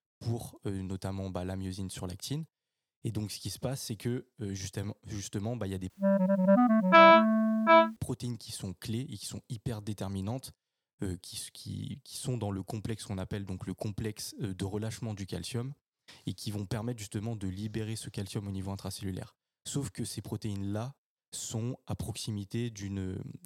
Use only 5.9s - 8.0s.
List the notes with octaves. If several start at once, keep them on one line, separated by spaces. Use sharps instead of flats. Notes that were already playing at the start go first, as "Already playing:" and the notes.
G3
F#3
G3
F#3
G3
B3
A3
F#3
G3 E4
A3
A3 E4